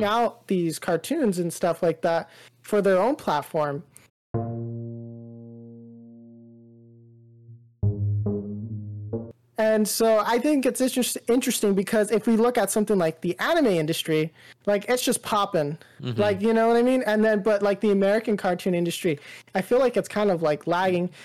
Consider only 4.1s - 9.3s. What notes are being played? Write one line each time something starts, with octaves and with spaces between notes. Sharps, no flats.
A#2
G#2
G#2
A#2
G#2
A#2